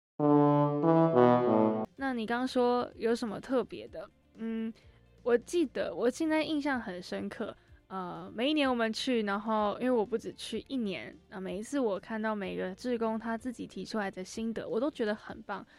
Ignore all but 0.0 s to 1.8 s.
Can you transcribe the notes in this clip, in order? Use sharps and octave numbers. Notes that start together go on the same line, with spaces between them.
D3
E3
B2
A2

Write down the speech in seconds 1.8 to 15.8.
那你刚说有什么特别的？嗯，我记得我现在印象很深刻。呃，每一年我们去，然后因为我不止去一年，那每一次我看到每个志工他自己提出来的心得，我都觉得很棒。